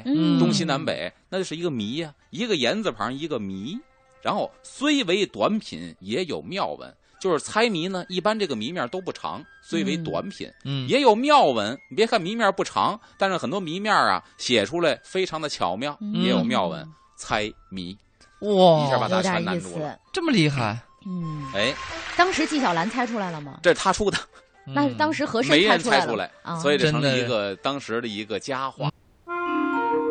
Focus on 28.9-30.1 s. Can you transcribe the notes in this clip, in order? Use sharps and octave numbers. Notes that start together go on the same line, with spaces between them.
F4
C#4 D#4
A#4 A#5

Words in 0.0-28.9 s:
嗯东西南北，那就是一个谜呀、一个言字旁，一个谜。然后虽为短品，也有妙文。就是猜谜呢，一般这个谜面都不长，虽为嗯短品，嗯也有妙文。你别看谜面不长，但是很多谜面啊写出来非常的巧妙，嗯也有妙文。猜谜，哇，一下把大有点家全难意思住了。。这么厉害？嗯，哎，当时纪晓岚猜出来了吗？这是他出的，那当时和珅没人猜出来，啊所以这成了一个当时的一个佳话。